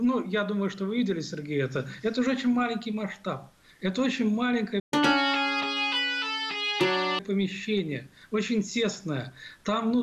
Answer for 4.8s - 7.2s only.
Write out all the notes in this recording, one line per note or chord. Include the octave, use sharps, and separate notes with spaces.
D4
C#4 F#4
G#4
G#4
B4
A4
G#4
F#3 D4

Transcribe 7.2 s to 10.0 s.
помещение, очень тесное. Там, ну